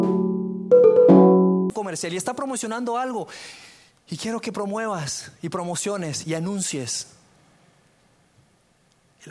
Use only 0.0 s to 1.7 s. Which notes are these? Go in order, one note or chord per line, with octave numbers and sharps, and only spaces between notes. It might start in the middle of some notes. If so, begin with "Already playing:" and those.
Already playing: F#3 A3 E4 G4
B4
A4
B4
F#3 C#4 E4